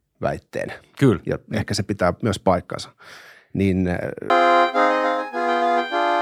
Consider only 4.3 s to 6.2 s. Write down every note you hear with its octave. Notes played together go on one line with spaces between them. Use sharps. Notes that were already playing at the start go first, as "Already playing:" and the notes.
Already playing: C4 F4 G#4 G5
C4 D#4 G#4 F5
D#5
F5
G#5
B3 F4 G#4 G#5
G5
F5
G5
D4 F4 G#4